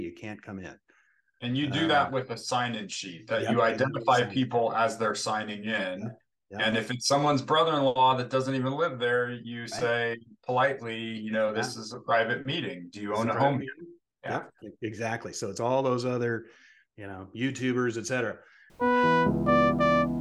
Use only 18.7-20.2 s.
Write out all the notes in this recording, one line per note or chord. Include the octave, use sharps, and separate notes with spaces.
B3 B4
E3
C#2
B3 D5
E3
D5
B3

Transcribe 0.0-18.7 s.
You can't come in. And you do uh, that with a sign-in sheet that you identify people as they're signing in. Yep. And if it's someone's brother-in-law that doesn't even live there, you right. say politely, you know, this is a private meeting. Do you own a, a home here? Yeah, exactly. So it's all those other, you know, YouTubers, etc.